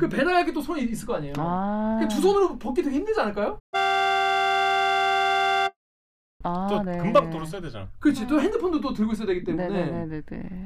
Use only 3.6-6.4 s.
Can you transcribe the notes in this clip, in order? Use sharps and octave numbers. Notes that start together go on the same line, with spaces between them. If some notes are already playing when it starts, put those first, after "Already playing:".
G4 F5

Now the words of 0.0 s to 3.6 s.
그 배달할 게또 손이 있을 거 아니에요. 아, 그두 손으로 벗기 되게 힘들지 않을까요?